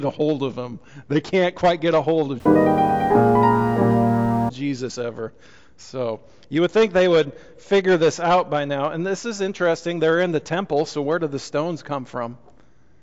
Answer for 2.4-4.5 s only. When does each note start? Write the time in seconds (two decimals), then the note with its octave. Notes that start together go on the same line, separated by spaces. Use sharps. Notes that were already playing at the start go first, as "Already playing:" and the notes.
2.45 G#2 D#3 G3 A#3 B4
2.55 D#5
2.66 G5
2.78 G5
2.89 G5
3.00 G5
3.10 A#2 G#3 G#5
3.35 B5
3.43 A#5
3.76 A#2 G3 A#3